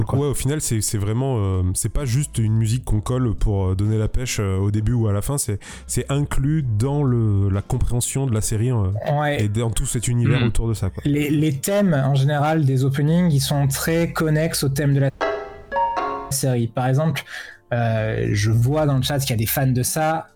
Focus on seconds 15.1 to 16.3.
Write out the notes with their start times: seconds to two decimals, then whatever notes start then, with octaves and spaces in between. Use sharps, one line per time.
15.21 G4 G#4 E5
15.72 C#5 A#5
15.97 C#3 F4 F#4